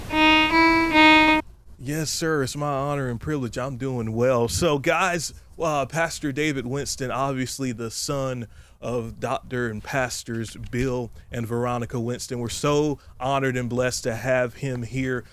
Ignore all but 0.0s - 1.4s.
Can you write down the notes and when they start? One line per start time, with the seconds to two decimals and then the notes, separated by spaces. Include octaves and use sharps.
0.12 D#4
0.53 E4
0.93 D#4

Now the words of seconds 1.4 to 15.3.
Yes, sir. It's my honor and privilege. I'm doing well. So, guys, uh, Pastor David Winston, obviously the son of Dr. and Pastors Bill and Veronica Winston. We're so honored and blessed to have him here.